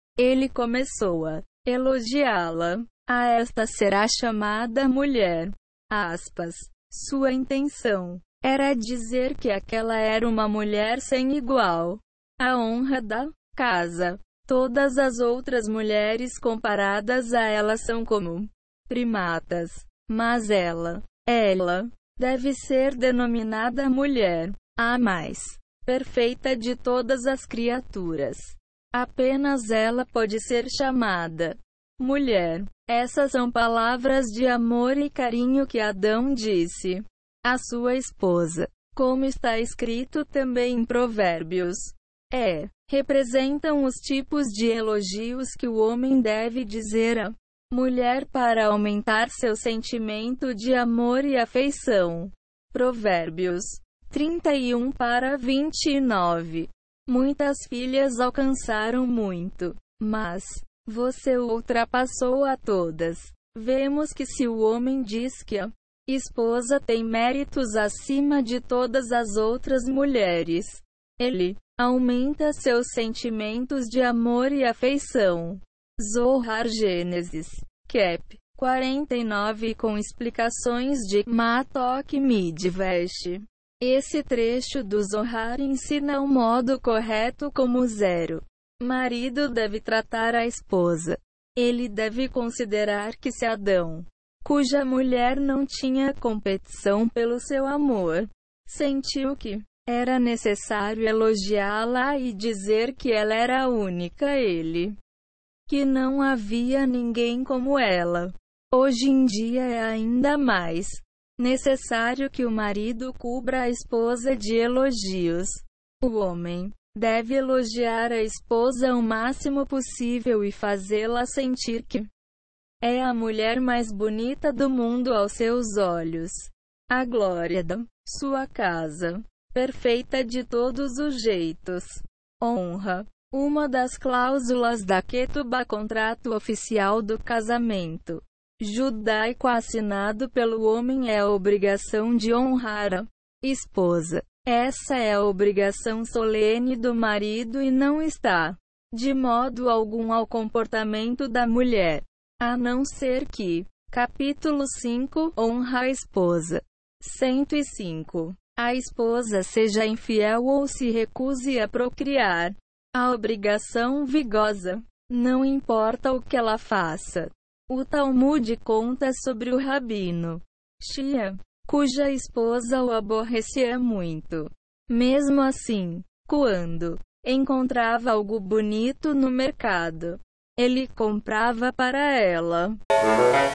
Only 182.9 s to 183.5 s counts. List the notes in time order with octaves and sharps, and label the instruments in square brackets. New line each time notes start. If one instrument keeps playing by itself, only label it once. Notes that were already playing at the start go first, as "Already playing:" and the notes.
Already playing: [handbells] G#4 C#5 E5 A5
[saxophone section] A2
B2
C#3